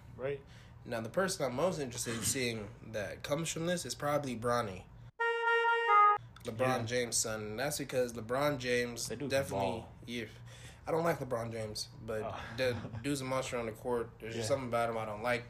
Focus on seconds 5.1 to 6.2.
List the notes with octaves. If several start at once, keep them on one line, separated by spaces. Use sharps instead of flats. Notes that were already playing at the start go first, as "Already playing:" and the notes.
A#4
A#4
A#4
G#4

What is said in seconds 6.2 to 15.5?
LeBron Yeah. James' son. And that's because LeBron James That dude can definitely. Yeah, I don't like LeBron James, but Oh. the dude's a monster on the court. There's just something about him I don't like.